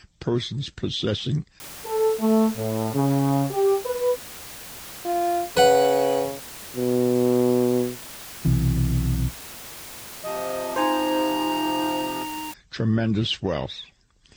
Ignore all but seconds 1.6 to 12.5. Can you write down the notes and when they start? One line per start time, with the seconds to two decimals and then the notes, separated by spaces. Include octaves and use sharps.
1.85 A4
2.19 A3
2.56 A2
2.94 C#3
3.50 G4
3.84 B4
5.05 F4
5.57 C#3 B4 F#5
6.77 B2
8.45 B1 C3 E3
10.23 C3 F3 D#5
10.76 D#4 C5 G#5 A#5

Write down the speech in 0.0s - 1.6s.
persons possessing